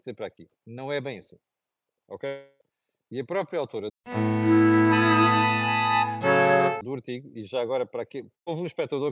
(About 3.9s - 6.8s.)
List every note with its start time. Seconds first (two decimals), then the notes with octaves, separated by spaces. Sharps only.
4.08 A2 B3
4.44 E4
4.92 A5 B5 D#6
5.59 G#5
6.22 C#3 F#3 A4 C#5